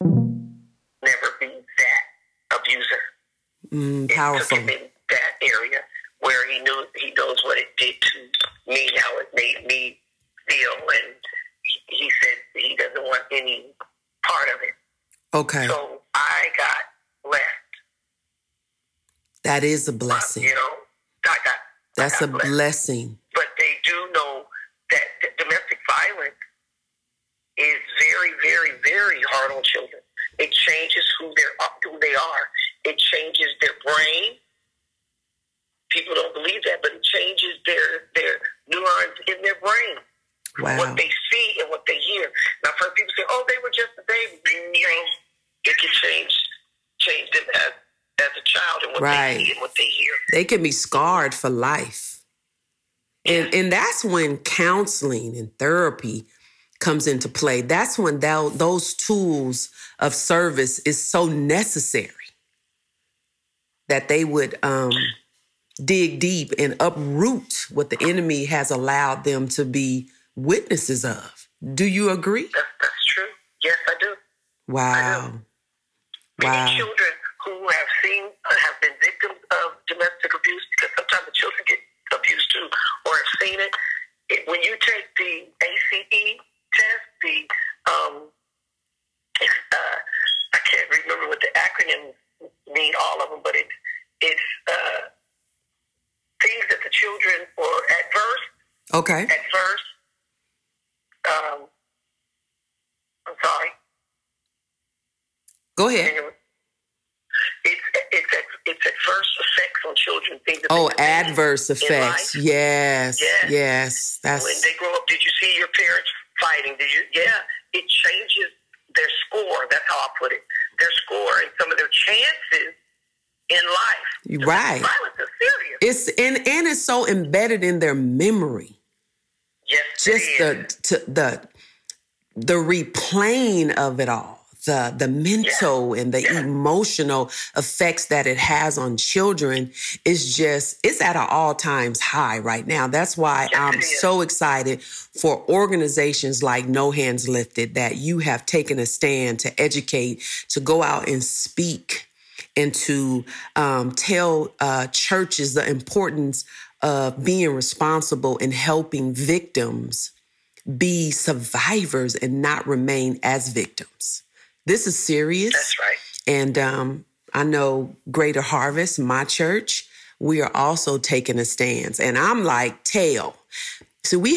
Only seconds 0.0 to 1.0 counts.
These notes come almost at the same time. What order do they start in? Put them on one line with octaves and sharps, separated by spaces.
F#3 E3 G3 B2 A#3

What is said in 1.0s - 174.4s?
never be that abuser. Mm, It took powerful. him in that area where he knew he knows what it did to me, how it made me feel, and he- said he doesn't want any part of it. Okay, So I got blessed. That is a uh, blessing. You know, I got. That's got a blessed. blessing. but they do know that d- domestic violence is very, very, very hard on children. It changes who they are, who they are. It changes their brain. People don't believe that, but it changes their their neurons in their brain. Wow. What they see and what they hear. Now, I've heard people say, "Oh, they were just a baby." You know, it can change change them as as a child and what Right. they see and what they hear. They can be scarred for life. And and that's when counseling and therapy comes into play. That's when thou, those tools of service is so necessary that they would um, dig deep and uproot what the enemy has allowed them to be witnesses of. Do you agree? That's that's true. Yes, I do. Wow. Many Wow. children who have seen uh, have been victims of domestic abuse because sometimes the children get abused too, or have seen it. it when you take the ACE test, the um, uh, I can't remember what the acronyms mean, all of them, but it it's uh, things that the children or adverse Okay. adverse. Um, I'm sorry. Go ahead. It's it's it's adverse effects on children. Things that Oh, adverse effects. Yes. Yes. Yes. When they grow up, did you see your parents fighting? Did you? Yeah, it changes their score. That's how I put it. Their score and some of their chances in life. Right. Violence is serious. it's and and it's so embedded in their memory. yes, Just it the to, the the replaying of it all. The the mental and the Yeah. emotional effects that it has on children is just it's at an all times high right now. That's why Yes, I'm so excited for organizations like No Hands Lifted that you have taken a stand to educate, to go out and speak and to um, tell uh, churches the importance of being responsible and helping victims be survivors and not remain as victims. This is serious. That's right. And um, I know Greater Harvest, my church, we are also taking a stance. And I'm like, tell. So we